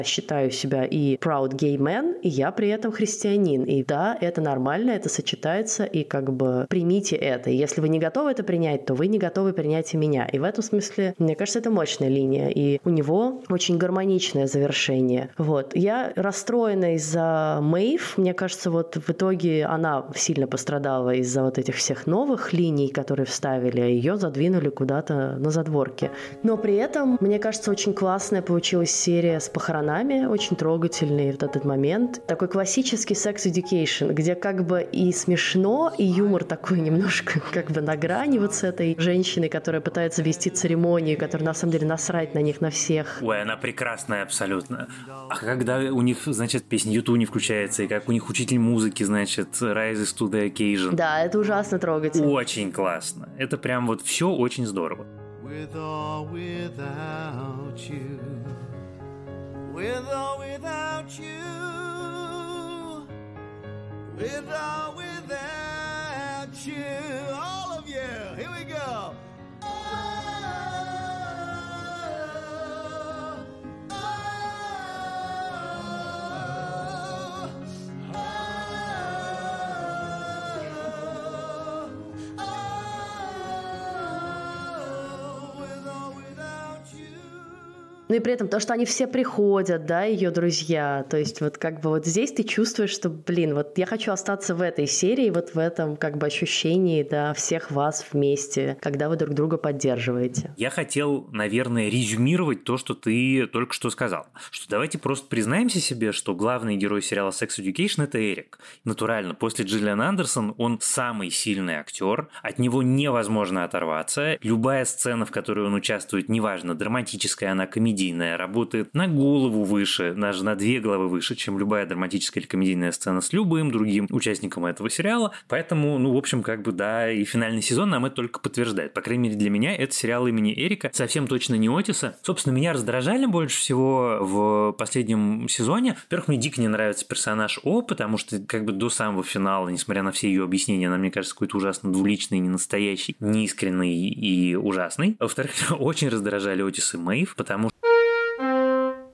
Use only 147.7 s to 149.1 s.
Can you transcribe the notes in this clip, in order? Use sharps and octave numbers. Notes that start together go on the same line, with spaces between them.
A#4
C4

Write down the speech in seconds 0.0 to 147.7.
считаю себя и proud gay man, и я при этом христианин. И да, это нормально, это сочетается, и как бы примите это. Если вы не готовы это принять, то вы не готовы принять и меня. И в этом смысле, мне кажется, это мощная линия. И у него очень гармоничное завершение. Вот. Я расстроена из-за Мэйв. Мне кажется, вот в итоге она сильно пострадала из-за вот этих всех новых линий, которые вставили, а ее задвинули куда-то на задворке. Но при этом, мне кажется, очень классная получилась серия с похоронами, очень трогательный вот этот момент. Так такой классический секс education, где как бы и смешно, и юмор такой немножко как бы на грани вот с этой женщиной, которая пытается вести церемонию, которая на самом деле насрать на них, на всех. Ой, она прекрасная абсолютно. А когда у них, значит, песня YouTube не включается, и как у них учитель музыки, значит, rises to the occasion. Да, это ужасно трогательно. Очень классно. Это прям вот все очень здорово. With or without you, with or without you. With or without you. All of you. Here we go. Ну и при этом то, что они все приходят, да, ее друзья, то есть вот как бы вот здесь ты чувствуешь, что, блин, вот я хочу остаться в этой серии, вот в этом как бы ощущении, да, всех вас вместе, когда вы друг друга поддерживаете. Я хотел, наверное, резюмировать то, что ты только что сказал. Что давайте просто признаемся себе, что главный герой сериала Sex Education– это Эрик. Натурально, после Джиллиан Андерсон он самый сильный актер, от него невозможно оторваться. Любая сцена, в которой он участвует, неважно, драматическая она, комедийная, работает на голову выше, даже на две головы выше, чем любая драматическая или комедийная сцена с любым другим участником этого сериала. Поэтому, ну, в общем, как бы, да, и финальный сезон нам это только подтверждает. По крайней мере, для меня это сериал имени Эрика, совсем точно не Отиса. Собственно, меня раздражали больше всего в последнем сезоне. Во-первых, мне дико не нравится персонаж О, потому что как бы до самого финала, несмотря на все ее объяснения, она, мне кажется, какой-то ужасно двуличный, ненастоящий, неискренний и ужасный. Во-вторых, очень раздражали Отис и Мэйв, потому